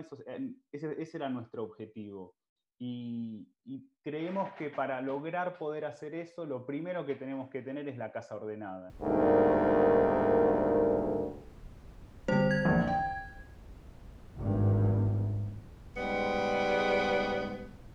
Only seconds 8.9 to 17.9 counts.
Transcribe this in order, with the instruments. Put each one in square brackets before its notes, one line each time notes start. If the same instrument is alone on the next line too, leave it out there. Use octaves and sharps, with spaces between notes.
[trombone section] D2 G#2 B2 D#3 G3 A#3
[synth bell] D3 C5 [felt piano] G3
[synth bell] G#6
[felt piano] A#1 E2
G5
[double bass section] G#1 E2 G2
[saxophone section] G#2 C#3 G3 G#3 B3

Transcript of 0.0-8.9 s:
Eso, ese, era nuestro objetivo. Y, creemos que para lograr poder hacer eso, lo primero que tenemos que tener es la casa ordenada.